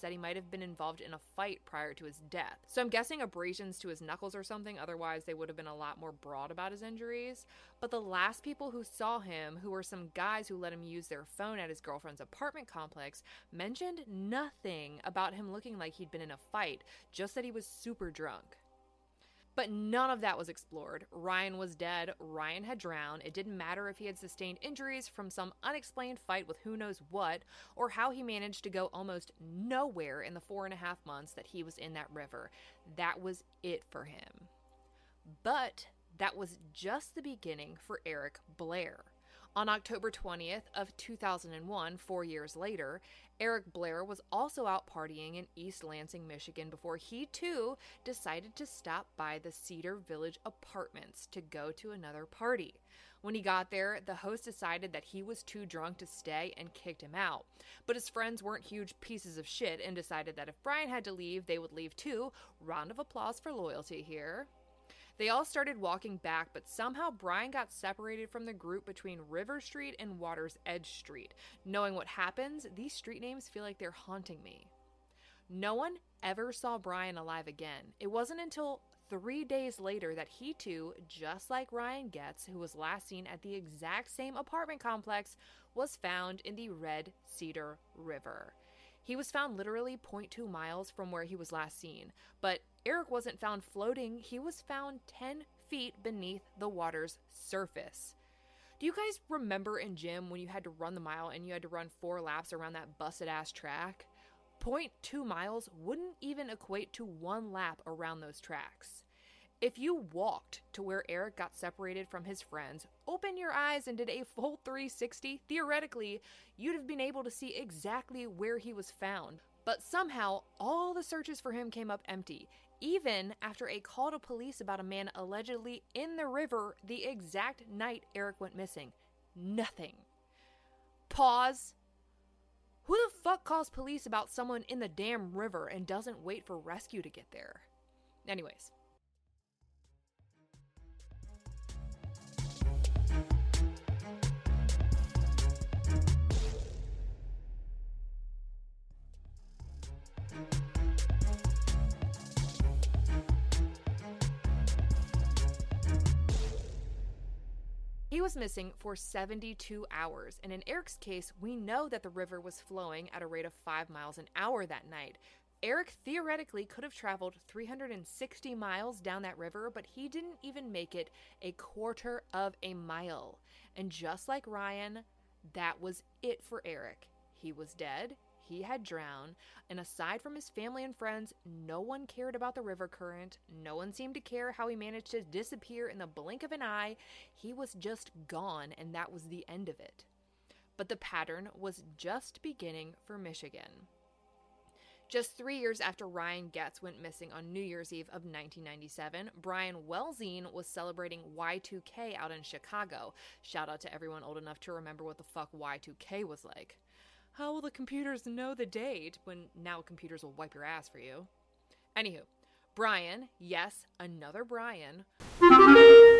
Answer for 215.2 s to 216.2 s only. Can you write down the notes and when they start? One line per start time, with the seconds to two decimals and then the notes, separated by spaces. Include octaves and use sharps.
215.42 F4
215.50 C4
215.59 G4
215.67 C#4
215.75 A#4